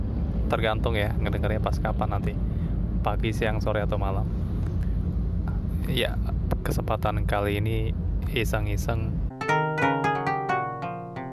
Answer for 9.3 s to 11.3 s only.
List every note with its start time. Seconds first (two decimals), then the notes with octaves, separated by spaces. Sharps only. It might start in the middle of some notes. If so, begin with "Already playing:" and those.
Already playing: C3
9.41 A4
9.48 D#3 A#4
9.78 C#3 A#4 B4
10.04 G#4
10.15 F#3
10.27 G4
10.49 A#2 F#4
10.82 F3
11.16 C3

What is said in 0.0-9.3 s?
Tergantung ya ngedengarnya pas kapan nanti. Pagi, siang, sore atau malam. Ya, kesempatan kali ini iseng-iseng